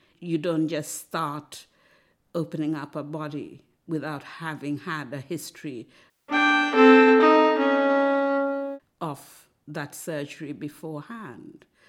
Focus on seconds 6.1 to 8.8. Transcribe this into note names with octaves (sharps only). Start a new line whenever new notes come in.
D4 G5
C4 A4
D#4
C#4